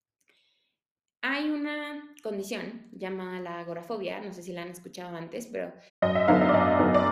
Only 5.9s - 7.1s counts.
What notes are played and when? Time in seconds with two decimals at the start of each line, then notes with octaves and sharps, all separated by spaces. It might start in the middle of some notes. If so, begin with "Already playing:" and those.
6.02 F#2 D#5
6.15 E5
6.28 D3 F#3 B3 D4 F5
6.41 D#5
6.49 D5
6.53 F#2 D#5
6.79 D3 F#3 B3 D4
6.94 D5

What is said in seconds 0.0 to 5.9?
Hay una condición llamada la agorafobia, no sé si la han escuchado antes, pero